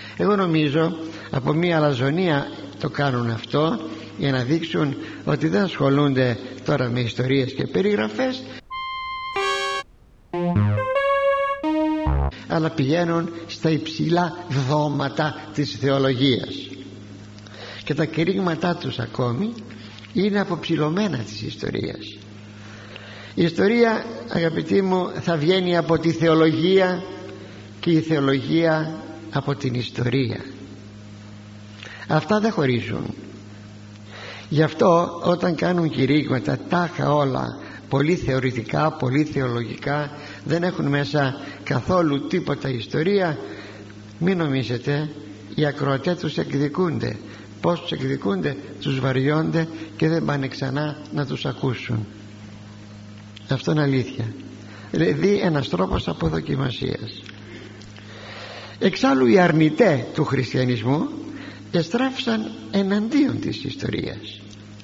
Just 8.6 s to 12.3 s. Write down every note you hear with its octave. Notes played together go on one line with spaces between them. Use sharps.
C6
G4 C#5 G5 C#6
F3
G#2
C5
C#5
D#4
C#2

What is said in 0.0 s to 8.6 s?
Εγώ νομίζω από μια αλαζονία το κάνουν αυτό για να δείξουν ότι δεν ασχολούνται τώρα με ιστορίες και περιγραφές